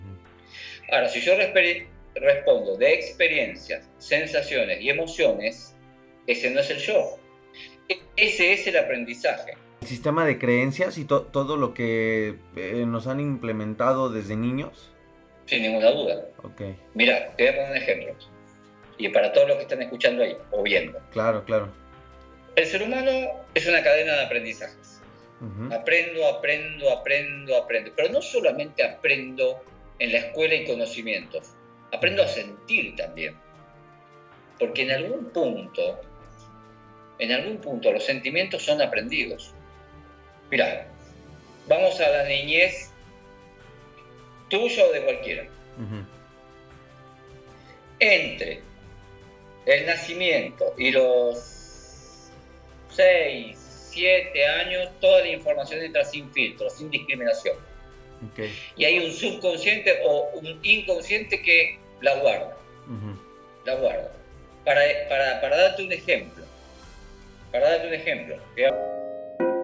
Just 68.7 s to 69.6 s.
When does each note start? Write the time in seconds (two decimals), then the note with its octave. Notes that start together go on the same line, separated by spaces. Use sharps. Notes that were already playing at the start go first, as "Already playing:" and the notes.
Already playing: C#4 G#4 C5 D#5 F5
69.40 C#4 F4 C5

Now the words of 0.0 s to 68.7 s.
Ahora, si yo respondo de experiencias, sensaciones y emociones, ese no es el yo. E-, ese es el aprendizaje. El sistema de creencias y todo lo que eh, nos han implementado desde niños. Sin ninguna duda. Okay. Mira, te voy a poner un ejemplo. Y para todos los que están escuchando ahí o viendo. Claro, claro. El ser humano es una cadena de aprendizajes. Aprendo, aprendo, aprendo, aprendo. Pero no solamente aprendo en la escuela y conocimientos, aprendo a sentir también. Porque en algún punto, en algún punto los sentimientos son aprendidos. Mira, vamos a la niñez tuya o de cualquiera. Entre el nacimiento y los 6, 7 años, toda la información entra sin filtro, sin discriminación. Y hay un subconsciente o un inconsciente que la guarda. La guarda. Para, para, para, darte un ejemplo, para darte un ejemplo, te voy